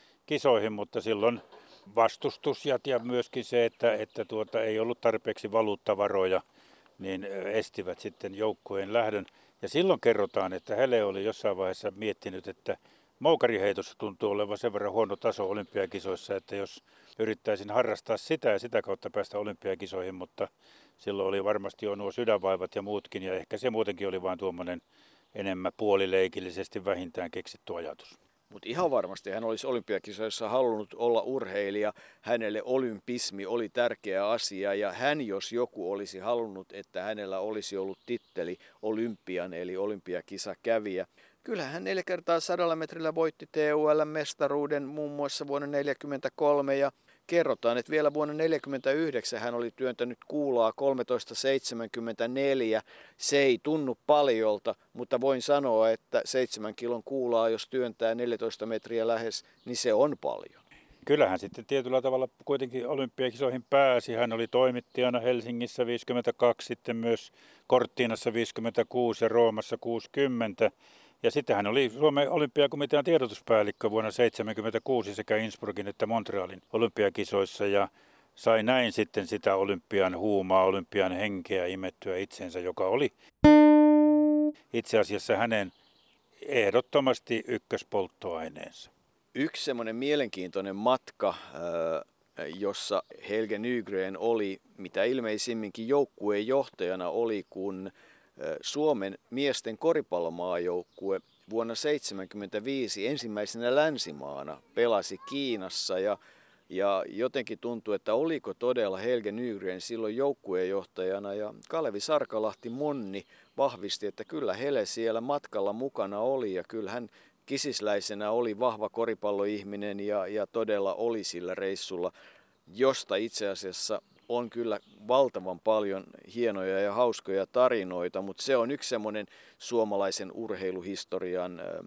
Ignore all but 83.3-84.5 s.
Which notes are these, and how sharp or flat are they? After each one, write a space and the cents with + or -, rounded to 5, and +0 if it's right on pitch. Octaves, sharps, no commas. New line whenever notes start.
D4 +40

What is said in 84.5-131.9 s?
itse asiassa hänen ehdottomasti ykköspolttoaineensa. Yksi semmoinen mielenkiintoinen matka, äh, jossa Helge Nygren oli mitä ilmeisimminkin joukkueen johtajana oli, kun äh, Suomen miesten koripallomaajoukkue vuonna 1975 ensimmäisenä länsimaana pelasi Kiinassa ja ja jotenkin tuntuu, että oliko todella Helge Nygren silloin joukkueenjohtajana ja Kalevi Sarkalahti Monni vahvisti, että kyllä Hele siellä matkalla mukana oli ja kyllä hän kisisläisenä oli vahva koripalloihminen ja, ja todella oli sillä reissulla, josta itse asiassa on kyllä valtavan paljon hienoja ja hauskoja tarinoita, mutta se on yksi semmoinen suomalaisen urheiluhistorian